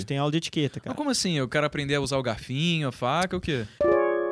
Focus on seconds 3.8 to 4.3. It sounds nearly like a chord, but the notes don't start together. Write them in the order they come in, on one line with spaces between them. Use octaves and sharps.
D5 F4 G#4 C#5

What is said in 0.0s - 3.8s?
Você tem aula de etiqueta, cara. Mas como assim? Eu quero aprender a usar o garfinho, a faca, o quê?